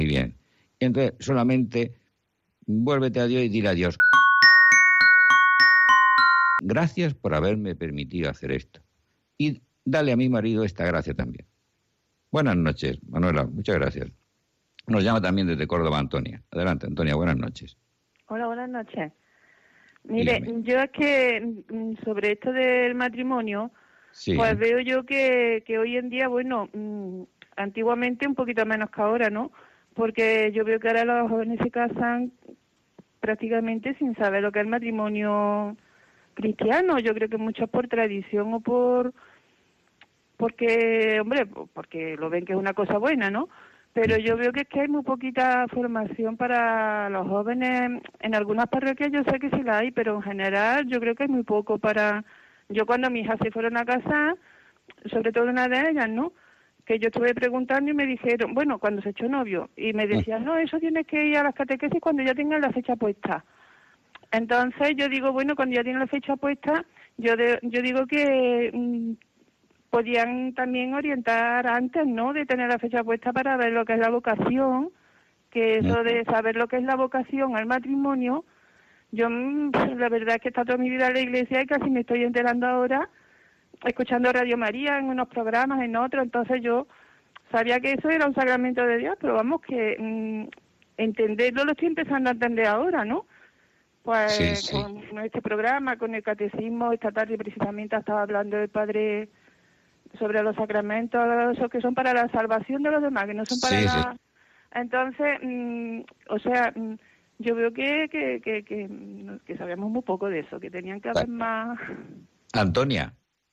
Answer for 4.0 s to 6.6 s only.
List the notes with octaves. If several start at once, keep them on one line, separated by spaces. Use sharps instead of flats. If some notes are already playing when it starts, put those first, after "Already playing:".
Already playing: F#6
C#6
A#6
C#7
F#6
C#6
A#6
C6
F6